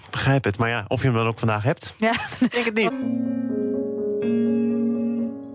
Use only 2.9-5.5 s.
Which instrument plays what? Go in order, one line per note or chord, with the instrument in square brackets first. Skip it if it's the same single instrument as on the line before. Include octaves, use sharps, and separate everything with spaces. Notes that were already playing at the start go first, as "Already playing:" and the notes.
Already playing: [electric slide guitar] C4 [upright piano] C#4
[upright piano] A#2
C#4
G#3
C#4
G#3
[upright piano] A#2 [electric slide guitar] A#3
[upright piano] C#4
C#4
C#4
C#4